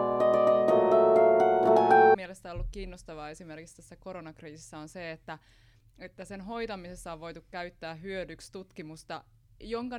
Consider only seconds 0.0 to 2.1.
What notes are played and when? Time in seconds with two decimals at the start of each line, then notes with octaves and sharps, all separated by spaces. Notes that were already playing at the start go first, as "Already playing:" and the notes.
Already playing: B2 G#3 D5
0.20 D#5
0.33 D5
0.47 D#5
0.68 A#2 F#3 A3 D#5
0.91 E5
1.16 F5
1.40 F#5
1.63 A#2 F#3 A3
1.76 G#5
1.91 G5